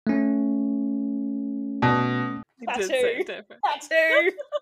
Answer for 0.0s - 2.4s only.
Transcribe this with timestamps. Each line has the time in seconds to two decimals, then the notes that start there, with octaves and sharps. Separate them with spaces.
0.07 A3 C#4
1.82 B2